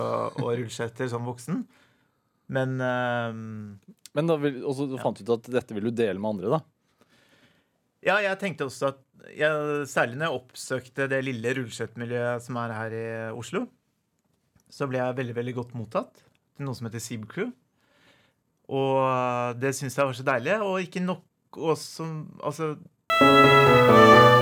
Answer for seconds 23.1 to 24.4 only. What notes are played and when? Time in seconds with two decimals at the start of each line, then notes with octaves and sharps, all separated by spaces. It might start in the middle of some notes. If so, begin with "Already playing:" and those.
Already playing: E5
23.21 C#3 C#4
23.44 C#3 C#4
23.66 B2 B3
23.88 A2 A3 D5
24.11 B2 B3